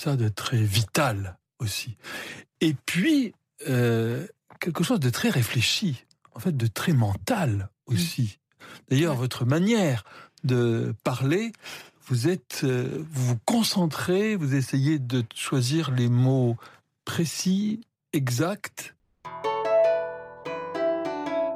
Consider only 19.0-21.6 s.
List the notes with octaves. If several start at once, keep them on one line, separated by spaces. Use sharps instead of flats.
E2 B2
A4 C#5
C#5 E5
B4 D5
F#2 E3 B4
E4 G4
D4 F#4
C#4 E4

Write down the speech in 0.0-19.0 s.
ça, de très vital aussi. Et puis, euh, quelque chose de très réfléchi, en fait, de très mental aussi. Mhm. D'ailleurs, votre manière de parler vous êtes, euh, vous vous concentrez, vous essayez de choisir les mots précis, exacts.